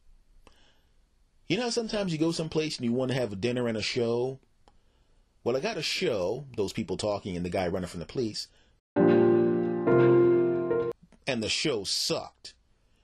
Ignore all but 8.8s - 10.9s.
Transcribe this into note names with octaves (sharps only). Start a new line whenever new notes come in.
A#2 F3 D4 G4
C3 F3 F4 A#4
A#4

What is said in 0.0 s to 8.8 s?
You know, sometimes you go someplace and you want to have a dinner and a show. Well, I got a show, those people talking and the guy running from the police,